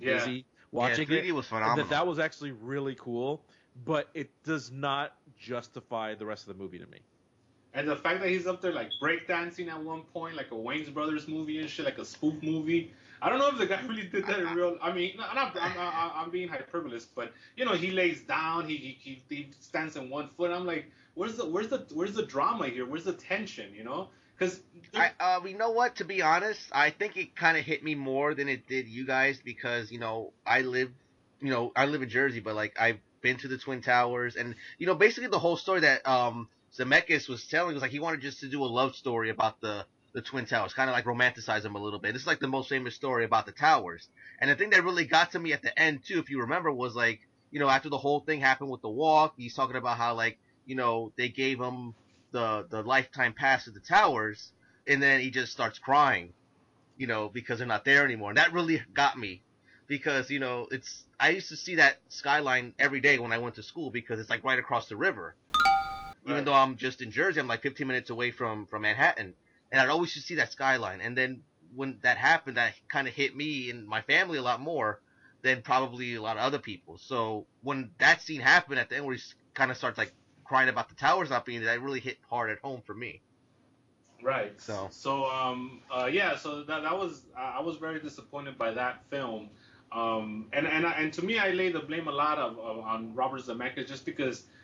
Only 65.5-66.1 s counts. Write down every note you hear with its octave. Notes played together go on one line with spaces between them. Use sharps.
D#6
F6
G5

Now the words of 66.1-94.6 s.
Even though I'm just in Jersey, I'm like 15 minutes away from, from Manhattan. And I'd always just see that skyline. And then when that happened, that kind of hit me and my family a lot more than probably a lot of other people. So when that scene happened at the end where he kind of starts like crying about the towers not being there, that really hit hard at home for me. Right. So- so um uh yeah, so that that was I I was very disappointed by that film. Um and and and to me I lay the blame a lot of, of on Robert Zemeckis just because